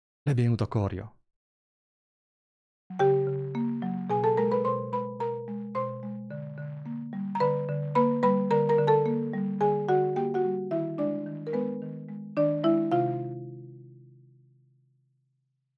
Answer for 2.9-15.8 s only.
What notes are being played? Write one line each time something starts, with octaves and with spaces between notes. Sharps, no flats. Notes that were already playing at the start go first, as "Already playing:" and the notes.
Already playing: F#3
C#3 G4 G5
C#3
A#3
F#3
B2 G#4 G#5
A4 A5
G#3 A#4 A#5
B4 B5
B2 C5 C6
G#3 B4 B5
B2 A#4 A#5
G#3
B2 C5 C6
G#3
D3
D3
A#3
G3
A#5
D3 B4 B5
D3
A#3 B4 B5
G3 B4 B5
D3 A#4 A#5
A#4 A#5
D3
A4 A5
A#3
G3
D3 G#4 G#5
D3 F#4 F#5
A#3 G4 G5
F#4 F#5
G3
D#3 E4 E5
G#3 D4 D5
D#3
A#4
G#3 B3 B4
D#3
G#3
D#3 D4 D5
G#3 E4 E5
C3 F4 F5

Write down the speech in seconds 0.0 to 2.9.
Lebénult a karja.